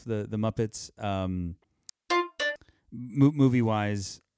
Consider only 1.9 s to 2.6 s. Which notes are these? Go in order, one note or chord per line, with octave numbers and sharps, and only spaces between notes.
F4
D4